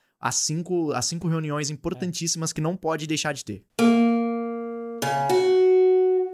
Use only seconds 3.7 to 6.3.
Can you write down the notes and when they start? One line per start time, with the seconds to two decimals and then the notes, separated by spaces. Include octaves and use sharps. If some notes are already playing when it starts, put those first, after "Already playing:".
3.79 A#3
5.02 C#3
5.29 F#4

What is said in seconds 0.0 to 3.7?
As cinco, as cinco reuniões importantíssimas que não pode deixar de ter.